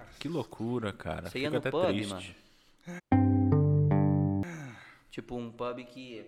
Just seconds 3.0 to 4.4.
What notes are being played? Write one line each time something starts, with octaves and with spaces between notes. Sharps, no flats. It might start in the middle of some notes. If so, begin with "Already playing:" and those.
G2 C4
D3
G2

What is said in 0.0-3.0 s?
Que loucura, cara. Você ia no até pub, triste.